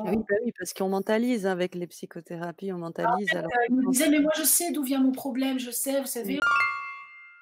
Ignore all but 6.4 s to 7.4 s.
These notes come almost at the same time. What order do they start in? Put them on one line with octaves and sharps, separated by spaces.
F6 D6 C#6 E7 C7